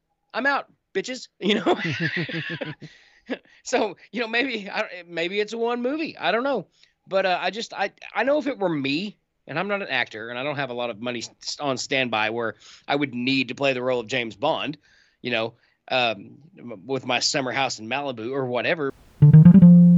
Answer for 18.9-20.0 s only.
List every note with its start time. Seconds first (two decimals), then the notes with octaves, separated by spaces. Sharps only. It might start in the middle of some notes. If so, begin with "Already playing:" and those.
19.22 D3
19.33 D#3
19.45 F3
19.54 G3
19.62 F3